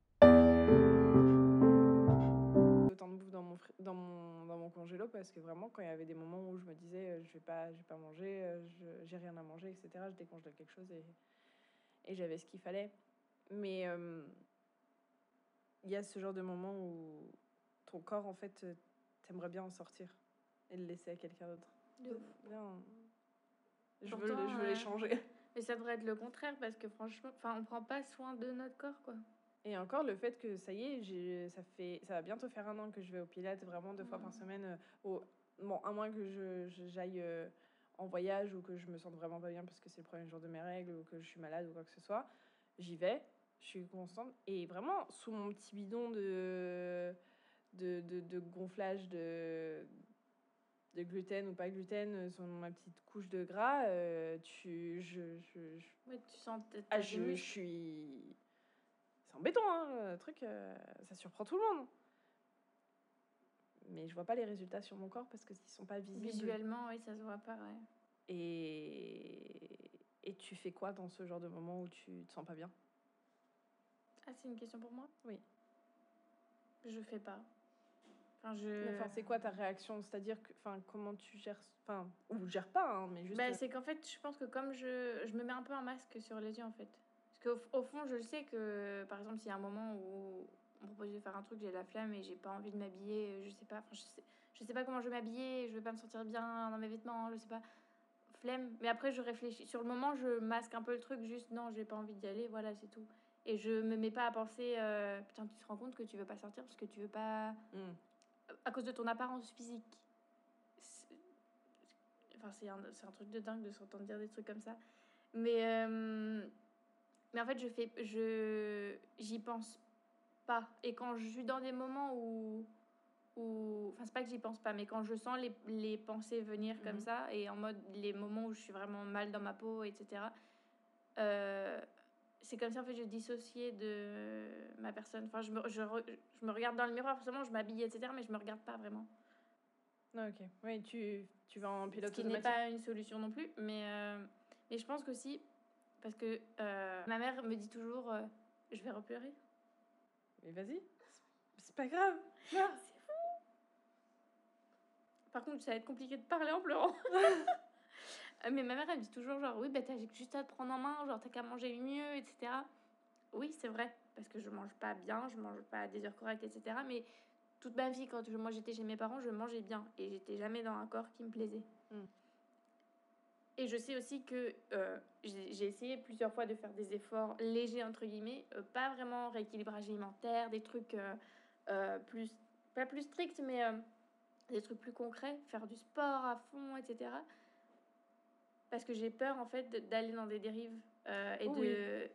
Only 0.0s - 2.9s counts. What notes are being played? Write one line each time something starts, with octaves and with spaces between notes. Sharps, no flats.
E2 D5
C3 A3
C3
A3 C4
C2
C3 G3 D4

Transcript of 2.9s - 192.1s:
autant de bouffe dans mon, fri- dans, mon, dans mon congélo parce que vraiment, quand il y avait des moments où je me disais, je vais pas, je vais pas manger, je- j'ai rien à manger, etc., je décongèle quelque chose et, et j'avais ce qu'il fallait. Mais euh, il y a ce genre de moment où ton corps, en fait, euh, t'aimerais bien en sortir et le laisser à quelqu'un d'autre. De ouf. Bien. Je veux, Pourtant, je veux euh, les changer. Mais ça devrait être le contraire parce que franchement, enfin, on prend pas soin de notre corps, quoi. Et encore le fait que ça y est, j'ai, ça fait, ça va bientôt faire un an que je vais au Pilates vraiment deux fois par Mhm. semaine. au, bon, à moins que je, je- j'aille en voyage ou que je me sente vraiment pas bien parce que c'est le premier jour de mes règles ou que je suis malade ou quoi que ce soit, j'y vais, je suis constante et vraiment sous mon petit bidon de de, de, de gonflage de de gluten ou pas gluten euh, sur ma petite couche de gras, euh, tu, je, je, je- Ouais, tu sens t- ah, je, je suis. C'est embêtant, hein, le truc. euh, ça surprend tout le monde. Mais je vois pas les résultats sur mon corps parce qu'ils sont pas visibles. Visuellement, oui, ça se voit pas, ouais. Et... Et tu fais quoi dans ce genre de moment où tu te sens pas bien? Ah, c'est une question pour moi? Oui. Je fais pas. Enfin, je. Enfin, c'est quoi ta réaction? C'est-à-dire que, enfin, comment tu gères, enfin, ou gères pas, hein, mais juste. Bah, c'est qu'en fait, je pense que comme je, je me mets un peu un masque sur les yeux, en fait. Parce qu'au au fond, je le sais que, par exemple, s'il y a un moment où on propose de faire un truc, j'ai la flemme et j'ai pas envie de m'habiller, je sais pas, enfin, je sais, je sais pas comment je vais m'habiller, je vais pas me sentir bien dans mes vêtements, je sais pas. Flemme. Mais après, je réfléchis. Sur le moment, je masque un peu le truc, juste non, j'ai pas envie d'y aller, voilà, c'est tout. Et je me mets pas à penser, euh, putain, tu te rends compte que tu veux pas sortir parce que tu veux pas Hmm. à cause de ton apparence physique. Enfin, c'est un, un truc de dingue de s'entendre dire des trucs comme ça. Mais, euh, mais en fait, je fais, je, j'y pense pas. Et quand je suis dans des moments où, où enfin, c'est pas que j'y pense pas, mais quand je sens les, les pensées venir comme Mhm. ça, et en mode les moments où je suis vraiment mal dans ma peau, etc., euh, c'est comme ça en fait je dissociais de ma personne. Enfin, je me, je, re- je me regarde dans le miroir, forcément, je m'habille, etc., mais je me regarde pas vraiment. Non, ok. Oui, tu, tu vas en Ce pilote qui n'est pas une solution non plus, mais, euh, mais je pense qu'aussi, parce que euh, ma mère me dit toujours euh, Je vais repleurer. Mais vas-y, c'est- pas grave. C'est fou Par contre, ça va être compliqué de parler en pleurant. Euh, mais ma mère, elle me dit toujours, genre, oui, bah, t'as juste à te prendre en main, genre, t'as qu'à manger mieux, etc. Oui, c'est vrai, parce que je mange pas bien, je mange pas à des heures correctes, etc. Mais toute ma vie, quand je, moi j'étais chez mes parents, je mangeais bien et j'étais jamais dans un corps qui me plaisait. Mm. Et je sais aussi que euh, j'ai essayé plusieurs fois de faire des efforts légers, entre guillemets, euh, pas vraiment rééquilibrage alimentaire, des trucs euh, plus, pas plus stricts, mais des trucs plus concrets, faire du sport à fond, etc. Parce que j'ai peur en fait d'aller dans des dérives et Oh de